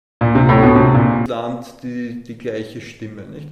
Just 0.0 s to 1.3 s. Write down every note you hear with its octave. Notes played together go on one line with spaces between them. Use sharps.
A#2
C3
A2
B2
C3
A#2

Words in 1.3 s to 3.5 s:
Land die, die gleiche Stimme. Nicht?